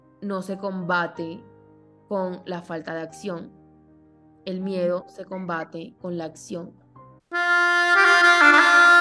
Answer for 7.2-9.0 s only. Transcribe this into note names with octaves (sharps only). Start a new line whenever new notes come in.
F4
G4
F4
F4
D4
D4
F4